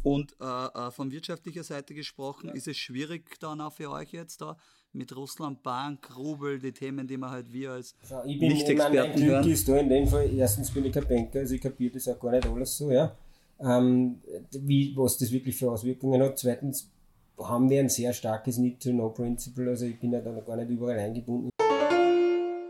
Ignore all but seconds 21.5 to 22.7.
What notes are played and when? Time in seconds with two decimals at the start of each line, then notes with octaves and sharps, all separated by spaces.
21.59 A4
21.70 C#4
21.80 D4
21.90 F4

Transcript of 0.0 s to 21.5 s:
Und äh, äh, von wirtschaftlicher Seite gesprochen, ist es schwierig dann auch für euch jetzt da mit Russland, Bank, Rubel, die Themen, die man halt wir als ja, ich bin, Nicht-Experten hören. Glück ist da in dem Fall, erstens bin ich kein Banker, also ich kapiere das auch gar nicht alles so, ja. Ähm, wie, was das wirklich für Auswirkungen hat. Zweitens haben wir ein sehr starkes Need-to-Know-Principle, also ich bin ja da gar nicht überall eingebunden